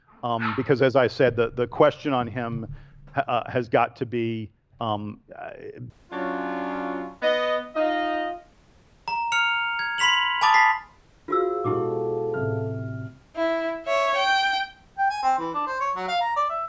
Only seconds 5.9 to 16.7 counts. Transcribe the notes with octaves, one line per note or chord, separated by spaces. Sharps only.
F#3 C#4 D4 F4
B3 D#5
D#4 F4 D#5
A#5
F6 C#7 F7
G#6
B5 C6 B6 F7 F#7
G#5 A5 B5 D6 D#6 A6
A5 B6 C7
F4 F#4 G#4 C5 F5 E6
B2 G#3 E4 F#4 G4 A4 D6
A1 C3 F6
E4
C#5 E5
G5
G5
G#5
C4
E3
D4
C5
C#5
F#3
F5
A#5
D5
E5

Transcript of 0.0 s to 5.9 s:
um, because as I said, the, the question on him uh, has got to be, um, uh,